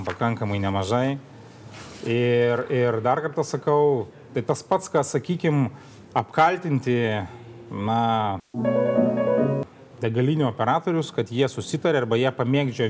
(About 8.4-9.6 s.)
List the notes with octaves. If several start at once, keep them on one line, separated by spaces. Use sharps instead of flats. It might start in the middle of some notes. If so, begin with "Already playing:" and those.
B2 A3
C#5
B4
C#5
B2 F#3 A3 D#5
D#5
C#5
B4
C#3 G#3 D#5